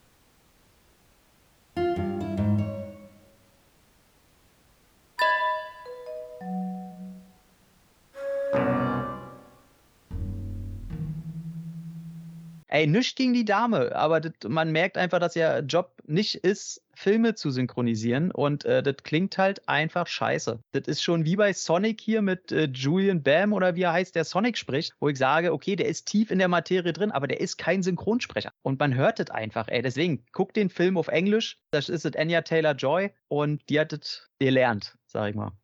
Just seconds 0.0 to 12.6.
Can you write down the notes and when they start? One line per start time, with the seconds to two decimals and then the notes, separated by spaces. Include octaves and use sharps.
1.77 F4
1.96 G2
2.20 E4
2.37 G#2
2.58 C#5
5.19 D#5 B5 A6
5.86 B4
6.06 D#5
6.41 F#3
8.15 C#5
8.53 C2 F#2 B2 C#4 C5 D5
10.11 D#1 F#2
10.90 D#3 E3